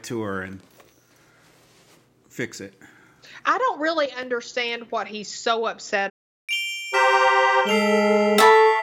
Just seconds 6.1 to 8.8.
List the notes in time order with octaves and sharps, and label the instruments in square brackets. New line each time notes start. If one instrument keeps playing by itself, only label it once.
[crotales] D7 F7 G7
[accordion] G4 C5 A#5 [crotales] F6 B6 E7
[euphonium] G#3 [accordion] A4 [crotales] C7 F7 G7
[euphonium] A4 [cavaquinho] E5 A5 B5 [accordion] C#6 [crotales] B6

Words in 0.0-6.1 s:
to her and fix it. I don't really understand what he's so upset